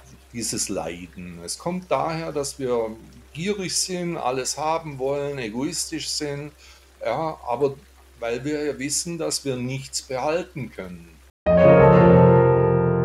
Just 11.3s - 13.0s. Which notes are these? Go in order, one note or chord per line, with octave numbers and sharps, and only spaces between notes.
F2 D#5
C#5
C#3 F3
A#4
F2 A4
C3 F3 A#4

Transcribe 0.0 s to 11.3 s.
dieses Leiden? Es kommt daher, dass wir gierig sind, alles haben wollen, egoistisch sind, ja, aber weil wir ja wissen, dass wir nichts behalten können.